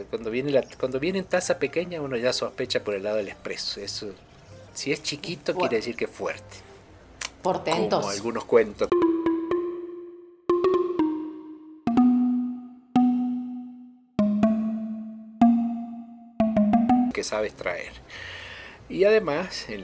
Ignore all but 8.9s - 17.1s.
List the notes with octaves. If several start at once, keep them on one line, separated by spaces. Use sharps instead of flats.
F4
E4
E4
F4
F4
F#4
F4
D#4
A#3
B3
B3
G#3
A3
A#3
A3
G#3
A#3
B3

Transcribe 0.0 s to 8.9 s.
Cuando viene, la, cuando viene en taza pequeña, uno ya sospecha por el lado del expreso. Eso, si es chiquito, quiere decir que es fuerte. Portentos. Como algunos cuentos